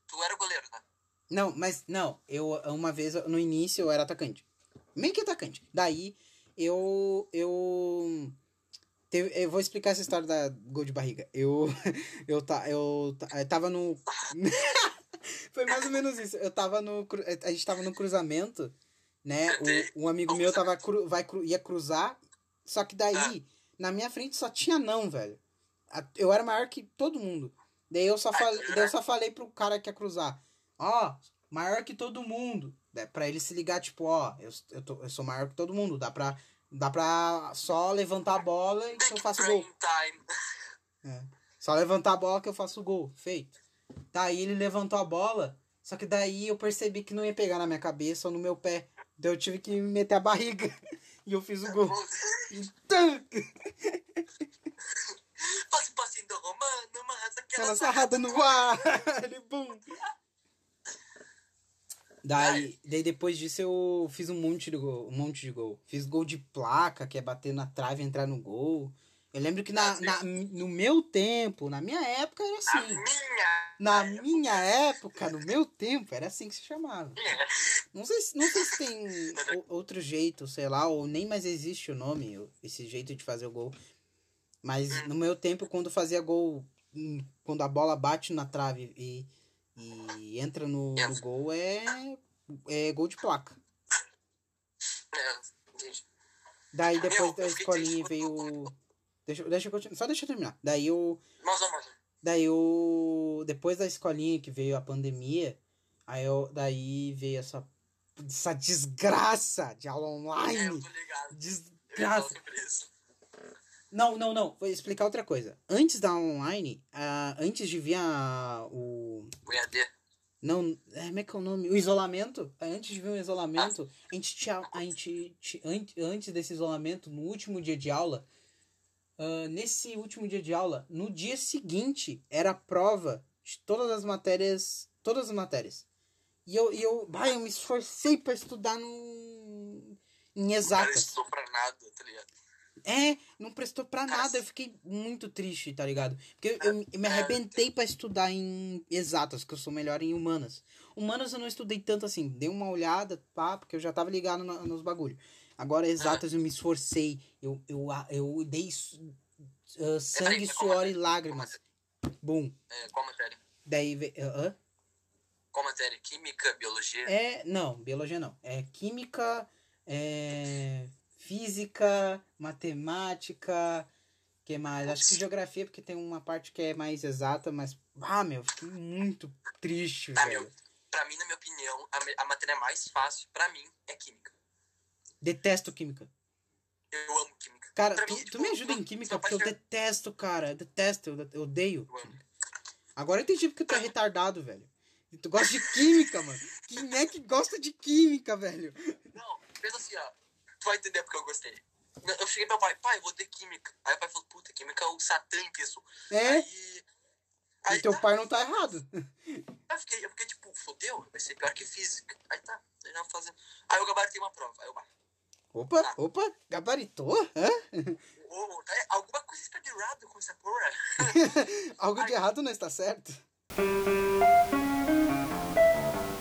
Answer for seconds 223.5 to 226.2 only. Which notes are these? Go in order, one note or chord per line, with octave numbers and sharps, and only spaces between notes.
G3
G3
F5
C#4
D#4
C#3
F2
E5
D2
G2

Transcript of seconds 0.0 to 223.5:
Tu era goleiro, tá? Não, mas não, eu uma vez no início eu era atacante. Meio que atacante. Daí eu. Eu. teve- eu vou explicar essa história da gol de barriga. Eu. Eu, ta, eu, eu tava no. Foi mais ou menos isso. Eu tava no. A gente tava no cruzamento, né? O, um amigo meu tava cru, vai, cru- ia cruzar. Só que daí, na minha frente só tinha não, velho. Eu era maior que todo mundo. Daí eu só falei, daí eu só falei pro cara que ia cruzar. Ó, maior que todo mundo. Né, Pra ele se ligar, tipo, ó, eu, eu, tô- eu sou maior que todo mundo. Dá pra, dá pra só levantar a bola e que eu faço gol. É. Só levantar a bola que eu faço gol. Feito. Daí ele levantou a bola. Só que daí eu percebi que não ia pegar na minha cabeça ou no meu pé. Daí eu tive que meter a barriga. E eu fiz o gol. Um passinho do romano, mas Aquela sarrada no ar. Ele, bum. Daí, daí depois disso eu fiz um monte de gol, um monte de gol. Fiz gol de placa, que é bater na trave e entrar no gol. Eu lembro que na, na- no meu tempo, na minha época era assim. minha. Na minha época, no meu tempo, era assim que se chamava. Não sei, se- não sei se tem outro jeito, sei lá, ou nem mais existe o nome, esse jeito de fazer o gol. Mas no meu tempo, quando fazia gol, hum, quando a bola bate na trave e, e entra no, no gol, é, é gol de placa. É, entendi. Daí depois da eu escolinha veio. Deixa, eu- deixa eu continuar. Só deixa eu terminar. Daí eu. Mas. Daí eu. Depois da escolinha que veio a pandemia, aí eu, daí veio essa, essa desgraça de aula É, eu online. tô ligado. Eu Desgraça. isso. Não, não, não. Vou explicar outra coisa. Antes da online, ah, antes de vir a, o. O EAD. Não, é, como é que é o nome? O isolamento. Antes de vir o isolamento, a gente tinha. A gente, antes desse isolamento, no último dia de aula, ah, nesse último dia de aula, no dia seguinte, era a prova de todas as matérias. Todas as matérias. E eu, e eu, bah, eu me esforcei pra estudar no, em exatas. estudou pra nada, tá ligado? É, não prestou pra nada. Eu fiquei muito triste, tá ligado? Porque eu, eu me arrebentei pra estudar em exatas, que eu sou melhor em humanas. Humanas eu não estudei tanto assim. Dei uma olhada, pá, porque eu já tava ligado na- nos bagulho. Agora, exatas eu me esforcei. Eu, eu, eu dei ah, sangue, suor e matéria? lágrimas. Bum. É, qual matéria? Daí veio. hã? Qual matéria? Química, biologia? É, não, biologia não. É química, é, física, matemática, que mais? Acho que geografia, porque tem uma parte que é mais exata, mas. Ah, meu, fiquei muito triste, Ah, velho. meu, pra mim, na minha opinião, a, a matéria mais fácil, pra mim, é química. Detesto química. Eu amo química. Cara, Pra tu, mim, tu tipo, me ajuda em química, porque eu detesto, cara. Eu detesto, eu, eu odeio. Eu. Agora eu entendi porque tu é retardado, velho. E Tu gosta de química, mano. Quem é que gosta de química, velho? Não, pensa assim, ó. Vai entender porque eu gostei. Eu cheguei pro meu pai, pai, eu vou ter química. Aí o pai falou, puta, química é o satã em pessoa. É? Aí. Aí E teu tá, pai não tá errado. eu fiquei, eu fiquei tipo, fodeu, vai ser pior que física. Aí tá, eu já vou fazendo. Aí eu gabaritei uma prova. Aí eu, bah, Opa, Tá. opa, gabaritou? Hã? Ô, tá, alguma coisa está de errado com essa porra. Algo de errado não está certo?